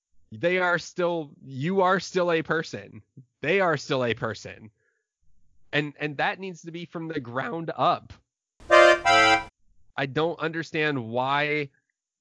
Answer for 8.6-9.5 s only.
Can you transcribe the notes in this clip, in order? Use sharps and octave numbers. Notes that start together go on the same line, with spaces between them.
F4 C5 D5 D#5 F5
A2 F5 G5 B5 E6